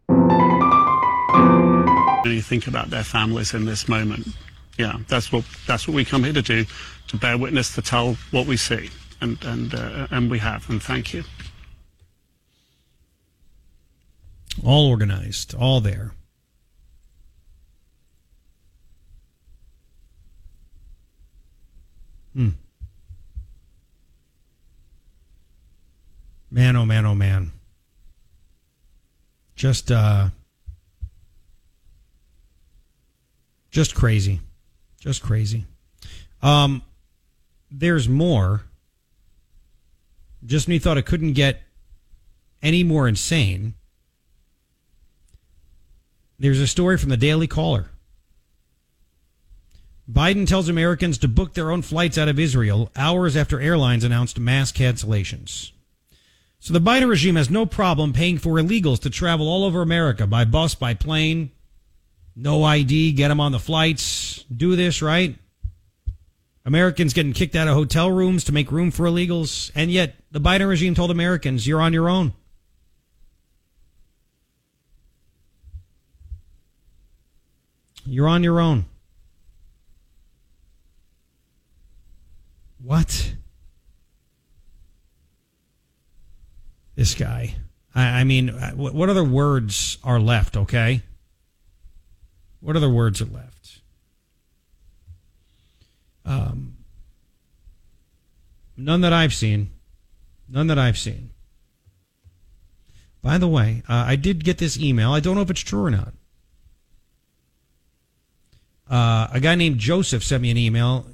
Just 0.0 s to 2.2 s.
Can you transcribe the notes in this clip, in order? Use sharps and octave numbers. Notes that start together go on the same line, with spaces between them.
E2 C3 F3
A5
B5
B5
D6
D6
C6
B5
C6
E2 C3 F3 D6
B5
C6
G5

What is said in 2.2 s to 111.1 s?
only think about their families in this moment. Yeah, that's what that's what we come here to do, to bear witness, to tell what we see, and and uh, and we have. And thank you. All organized, all there. Hmm. Man, oh man, oh man. Just, uh, just crazy. Just crazy. Um, there's more. Just you thought it couldn't get any more insane, there's a story from the Daily Caller. Biden tells Americans to book their own flights out of Israel hours after airlines announced mass cancellations. So the Biden regime has no problem paying for illegals to travel all over America by bus, by plane, no ID, get them on the flights, do this, right? Americans getting kicked out of hotel rooms to make room for illegals. And yet the Biden regime told Americans, you're on your own. You're on your own. What? This guy. I, I mean, uh, what, other words are left, okay? What other words are left? Um, none that I've seen. None that I've seen. By the way, uh, I did get this email. I don't know if it's true or not. Uh, a guy named Joseph sent me an email.